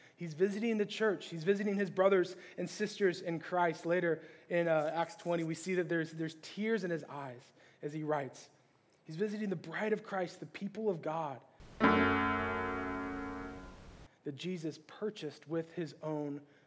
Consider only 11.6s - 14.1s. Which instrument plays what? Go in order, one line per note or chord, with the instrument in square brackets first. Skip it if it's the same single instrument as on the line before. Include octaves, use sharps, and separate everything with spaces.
[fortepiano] F#2 A3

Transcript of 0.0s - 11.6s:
He's visiting the church. He's visiting his brothers and sisters in Christ. Later in uh, Acts 20, we see that there's, there's tears in his eyes as he writes. He's visiting the bride of Christ, the people of God